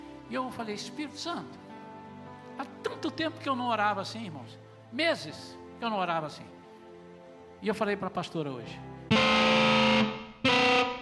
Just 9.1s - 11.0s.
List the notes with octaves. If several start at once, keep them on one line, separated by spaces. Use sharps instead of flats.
A3 C5
C4 B4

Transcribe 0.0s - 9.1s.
E eu falei, Espírito Santo, há tanto tempo que eu não orava assim, irmãos, meses que eu não orava assim. E eu falei para a pastora hoje,